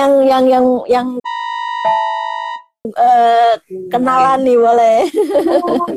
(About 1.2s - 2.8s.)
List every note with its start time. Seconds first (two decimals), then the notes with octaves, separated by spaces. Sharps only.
1.25 A#5 B5
1.85 E5 A5